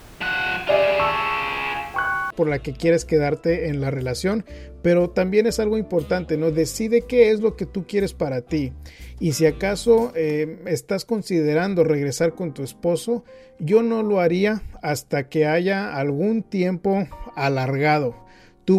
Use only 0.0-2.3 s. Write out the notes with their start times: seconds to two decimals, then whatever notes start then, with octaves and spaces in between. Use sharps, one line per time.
0.21 F3 F#5
0.67 F4 G4 G#4 D5 E5
0.99 A5 C#6 E6
1.94 G5 C#6 F#6